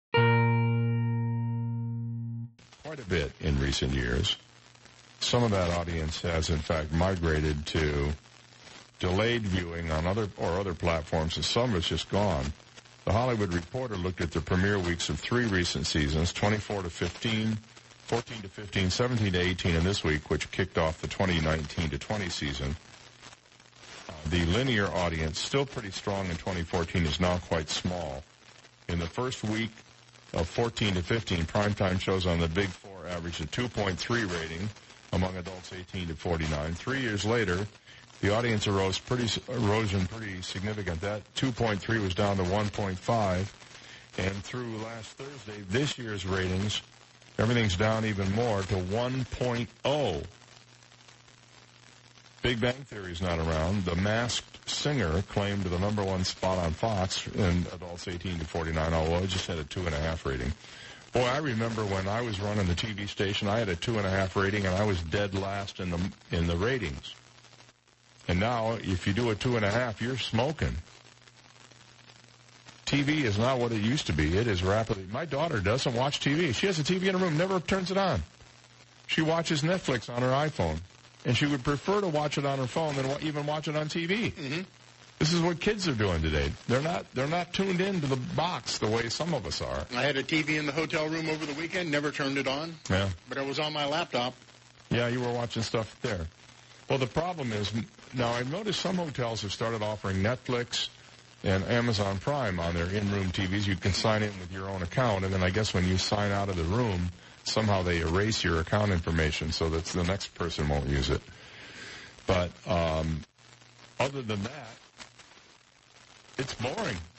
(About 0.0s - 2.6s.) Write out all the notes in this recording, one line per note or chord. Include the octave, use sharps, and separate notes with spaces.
A#2 A#4